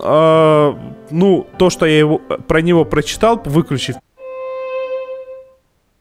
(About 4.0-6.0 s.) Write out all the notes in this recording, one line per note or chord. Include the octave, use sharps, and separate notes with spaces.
C5